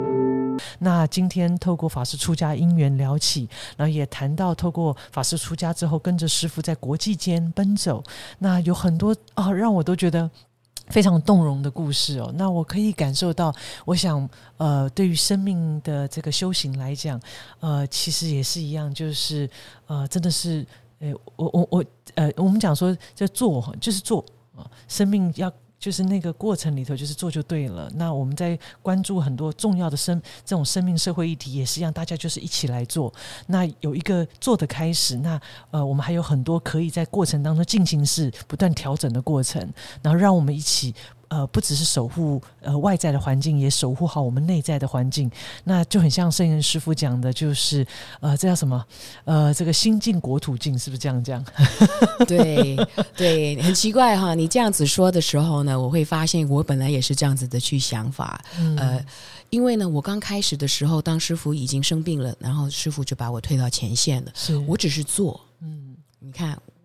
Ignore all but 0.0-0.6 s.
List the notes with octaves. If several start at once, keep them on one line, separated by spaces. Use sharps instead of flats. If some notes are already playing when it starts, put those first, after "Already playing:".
Already playing: C3 G3 A4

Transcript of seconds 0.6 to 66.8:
那今天透过法师出家因缘聊起，然后也谈到透过法师出家之后，跟着师傅在国际间奔走，那有很多啊，让我都觉得。非常动容的故事哦，那我可以感受到，我想，呃，对于生命的这个修行来讲，呃，其实也是一样，就是呃，真的是，呃，我我我，呃，我们讲说，这做就是做啊、生命要就是那个过程里头，就是做就对了。那我们在关注很多重要的生这种生命社会议题，也是一样，大家就是一起来做。那有一个做的开始，那呃，我们还有很多可以在过程当中进行式不断调整的过程，然后让我们一起。呃，不只是守护呃外在的环境，也守护好我们内在的环境。那就很像圣严师傅讲的，就是呃，这叫什么？呃，这个心境国土境，是不是这样讲？对对，很奇怪哈。你这样子说的时候呢，我会发现我本来也是这样子的去想法。嗯呃，因为呢，我刚开始的时候，当师傅已经生病了，然后师傅就把我推到前线了。是我只是做，嗯你看，